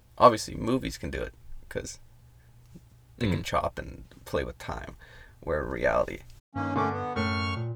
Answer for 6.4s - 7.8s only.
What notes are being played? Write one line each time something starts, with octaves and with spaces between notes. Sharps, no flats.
G2 D#3 A#3 C#4
D3 A3 C#4 C#6 D6
B3
F#2 A2 C#6 F6
A#2